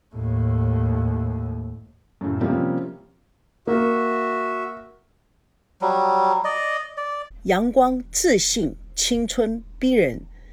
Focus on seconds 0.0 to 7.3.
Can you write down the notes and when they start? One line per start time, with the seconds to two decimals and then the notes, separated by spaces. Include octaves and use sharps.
0.15 D#2 A2
2.21 F#2 A2 C#3
2.41 C3 F3 G3 A#3 C4 C#4
3.67 A#3 F#4 E5
5.82 F#3 G3
6.45 D5 D#5
6.97 D5